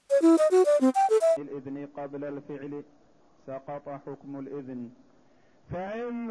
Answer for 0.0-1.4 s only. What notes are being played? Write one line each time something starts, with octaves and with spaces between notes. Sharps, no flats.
C#5
E4
D#5
F#4
D5
C4
G5
A4
E5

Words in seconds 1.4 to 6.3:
الإذن قبل الفعل سقط حكم الإذن. فإن